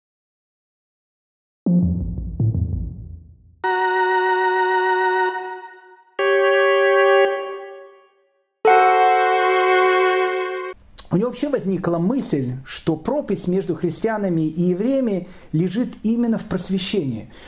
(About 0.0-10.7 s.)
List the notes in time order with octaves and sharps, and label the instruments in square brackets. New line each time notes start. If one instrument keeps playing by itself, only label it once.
[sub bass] F3
E2
A1
A1
A2
E2
A1
[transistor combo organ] F#4 A#5
[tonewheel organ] G4 C#5
[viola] F#4 C5 [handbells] A4 F#5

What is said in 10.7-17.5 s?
У него вообще возникла мысль, что пропасть между христианами и евреями лежит именно в просвещении.